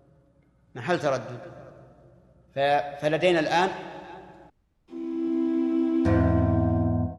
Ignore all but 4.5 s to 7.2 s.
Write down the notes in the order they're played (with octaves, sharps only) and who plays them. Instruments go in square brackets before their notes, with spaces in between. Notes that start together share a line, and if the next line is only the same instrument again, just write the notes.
[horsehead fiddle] C4 E4
[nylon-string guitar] E2 G#2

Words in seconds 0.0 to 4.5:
محل تردد. فلدينا الآن